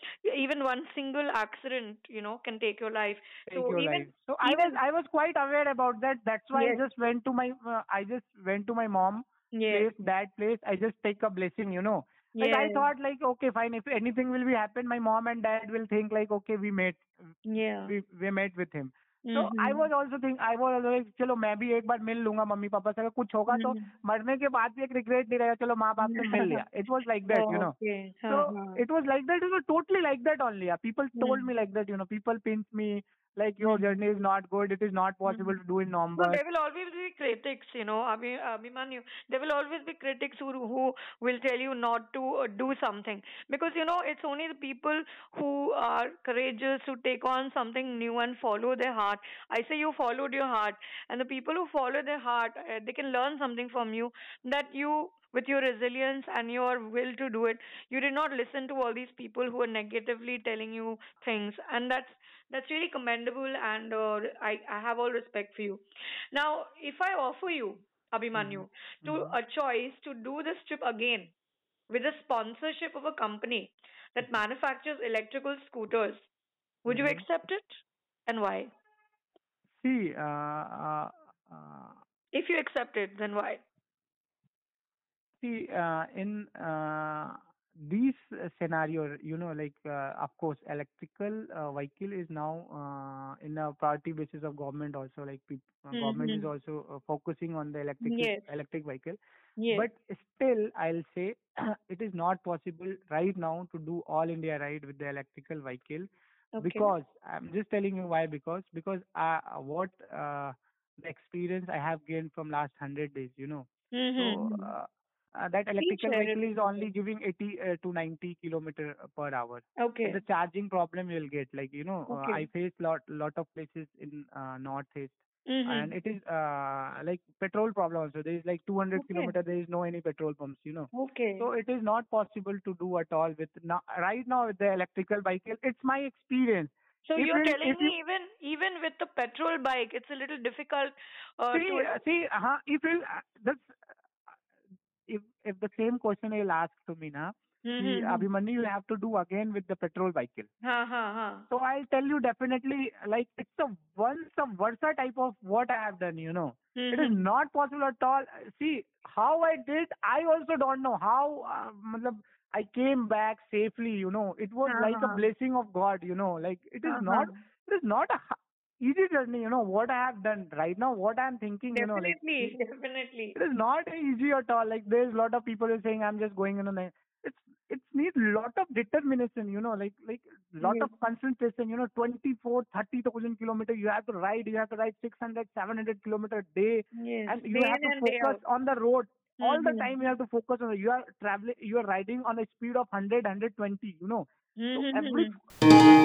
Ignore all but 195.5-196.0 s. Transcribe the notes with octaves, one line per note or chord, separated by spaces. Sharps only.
D#3
G#4
D#3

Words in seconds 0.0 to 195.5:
even one single accident, you know, can take your life. Take so your even life. So I was I was quite aware about that. That's why Yes. I just went to my uh, I just went to my mom yes, place, that place. I just take a blessing, you know. Like I yes, thought, like okay, fine. If anything will be happen, my mom and dad will think like, okay, we met, yeah. we we met with him. So Mhm. I was also think I was also like, चलो मैं भी एक बार मिल लूंगा mummy papa से अगर कुछ होगा तो Mhm. मरने के बाद भी एक रिग्रेट नहीं रहेगा चलो माँ बाप से मिल लिया it was like that you no Okay. so Uh-huh. it was like that it was totally like that only yeah. people told Mhm. me like that you know people pinned me like your journey is not good. It is not possible to do in No, November there will always be critics, you know, i Abhi, Abhimanyu. There will always be critics who who will tell you not to uh, do something. Because you know it's only the people who are courageous to take on something new and follow their heart. I say you followed your heart, and the people who follow their heart, uh, they can learn something from you that you with your resilience and your will to do it you did not listen to all these people who are negatively telling you things. And that's that's really commendable and uh, I, I have all respect for you. Now if i offer you abhimanyu to Mhm. a choice to do this trip again with a sponsorship of a company that manufactures electrical scooters would you Mhm. accept it and why? See uh, uh, uh, if you accept it then why See, uh, in uh, these scenario, you know, like uh, of course, electrical uh, vehicle is now uh, in a priority basis of government also. Like peop- uh, government is also uh, focusing on the electric Yes. electric vehicle. yes But still, I'll say it is not possible right now to do all India ride with the electrical vehicle okay. because I'm just telling you why. Because because uh, what uh, the experience I have gained from last hundred days, you know. Mhm. So uh, uh, that electrical vehicle is only giving 80 uh, to 90 kilometer per hour. okay The charging problem you'll get, like you know, uh, I faced lot lot of places in uh, northeast, Mhm. and it is uh, like petrol problem also. There is like 200 Okay. kilometer. There is no any petrol pumps, you know. Okay. So it is not possible to do at all with now, right now with the electrical vehicle. It's my experience. So if you're it- telling me even even with the petrol bike, it's a little difficult. Uh, see, to, uh, see, uh, if you uh, that's uh, if if the same question you'll ask to me now, Mhm. Abhimanyu, you have to do again with the petrol vehicle. Ha ha ha. So I'll tell you definitely, like it's a once a versa type of what I have done. You know, it is Mhm. not possible at all. See how I did. I also don't know how. Uh, I came back safely. You know, it was like a Uh-huh. blessing of God. You know, like it is Uh-huh. not. It is not a easy journey. You know what I have done right now. What I am thinking. You know, like Definitely, definitely. it is not easy at all. Like there's a lot of people who are saying I'm just going in a night. It's it's need lot of determination, you know, like like lot Yes. of concentration, you know, 24, 30,000 kilometer. You have to ride. You have to ride 600, 700 kilometer a day, Yes. and you Day have to and focus on the road all the Mhm. time. You have to focus on. You are traveling. You are riding on a speed of 100, 120. You know, so Mhm. every